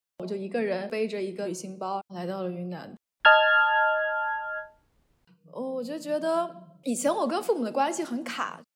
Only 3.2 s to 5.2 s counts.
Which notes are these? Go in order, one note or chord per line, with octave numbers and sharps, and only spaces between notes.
D#5 A5 F6 G#6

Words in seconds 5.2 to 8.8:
哦，我就觉得以前我跟父母的关系很卡，